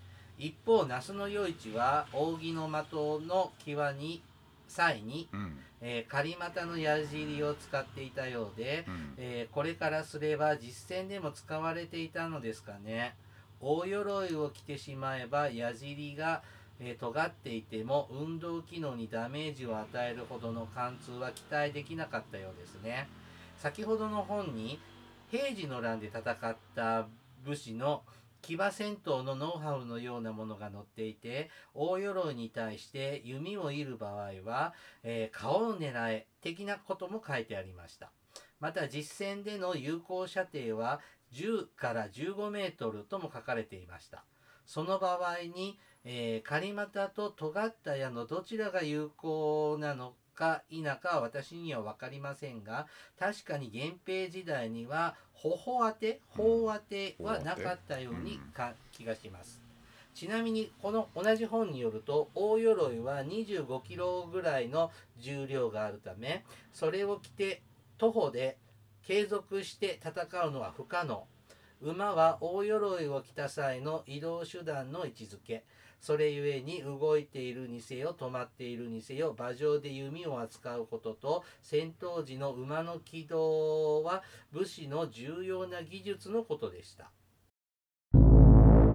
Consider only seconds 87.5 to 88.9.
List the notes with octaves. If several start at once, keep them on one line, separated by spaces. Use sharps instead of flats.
A1 A2 C3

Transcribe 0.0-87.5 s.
一方那須の余市は扇の的の際に際に、うん。えー、狩股の矢尻を使っていたようで、うん。えーこれからすれば実戦でも使われていたのですかね。大鎧を着てしまえば矢尻が、えー尖っていても運動機能にダメージを与えるほどの貫通は期待できなかったようですね。先ほどの本に平治の乱で戦った武士の騎馬戦闘のノウハウのようなものが載っていて大鎧に対して弓を射る場合は、えー顔を狙え的なことも書いてありました。また実戦での有効射程は10から15メートルとも書かれていました。その場合に、えー、狩股と尖った矢のどちらが有効なのか否かは私には分かりませんが確かに源平時代には頬当て頬当てはなかったようにか、気がします。ちなみにこの同じ本によると大鎧は25キロぐらいの重量があるためそれを着て 徒歩で継続して戦うのは不可能。馬は大鎧を着た際の移動手段の位置づけそれゆえに動いているにせよ止まっているにせよ馬上で弓を扱うことと戦闘時の馬の軌道は武士の重要な技術のことでした。